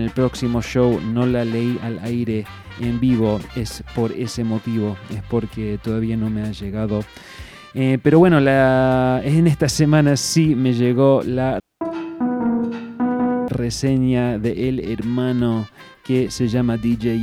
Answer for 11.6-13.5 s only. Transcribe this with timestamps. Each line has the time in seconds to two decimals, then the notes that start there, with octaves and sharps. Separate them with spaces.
11.81 E4
12.20 B3
12.40 A#3
13.00 B3
13.19 B3